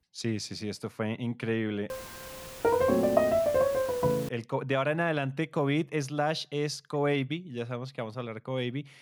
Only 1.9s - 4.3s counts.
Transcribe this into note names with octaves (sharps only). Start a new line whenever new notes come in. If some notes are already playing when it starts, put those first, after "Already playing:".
Already playing: C5
A#4
B4
C5
A#2 F#3 A3 C4 C#5
D5
D#5
E5
D5
C5
C#5
C5
B4
C#3 E3 A3 B4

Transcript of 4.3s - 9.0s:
El, de ahora en adelante, COVID slash es co-baby, ya sabemos que vamos a hablar de co-baby.